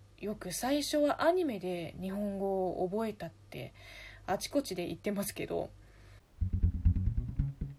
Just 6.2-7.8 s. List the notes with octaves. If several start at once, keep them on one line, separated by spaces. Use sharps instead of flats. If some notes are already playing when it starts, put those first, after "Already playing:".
F#2
F#2
F2
F2
F2
F#2
A2
B2
C#3
C#3
C#3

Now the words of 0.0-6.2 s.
よく最初はアニメで日本語を覚えたってあちこちで言ってますけど